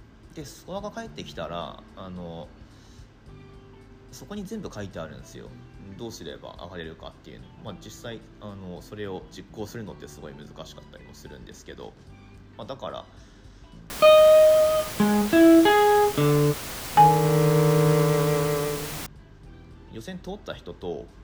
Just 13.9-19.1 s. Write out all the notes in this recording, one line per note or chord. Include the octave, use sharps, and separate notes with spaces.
D#5
G#3
E4
G#4
D3
D3 D#3 G#5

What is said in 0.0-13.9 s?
でスコアが返ってきたらあのそこに全部書いてあるんですよ。どうすれば上がれるかっていうの、まあ、実際あのそれを実行するのってすごい難しかったりもするんですけど、まあ、だから